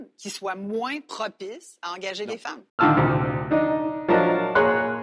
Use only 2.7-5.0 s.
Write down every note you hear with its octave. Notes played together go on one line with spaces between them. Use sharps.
D3 D#3 F4 A5 E6 F6
D2 C3
D4 D#4 D#5
F3 F#3 D4 A#4 D#5 A5
A#3 G#4 A#4 C#5 C6 F#6